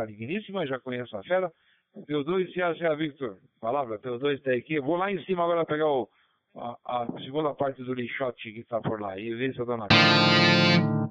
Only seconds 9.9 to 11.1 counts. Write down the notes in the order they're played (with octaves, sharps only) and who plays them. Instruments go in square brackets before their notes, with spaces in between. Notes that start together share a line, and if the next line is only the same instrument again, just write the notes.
[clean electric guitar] A2 D3 D#3 [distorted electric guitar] F3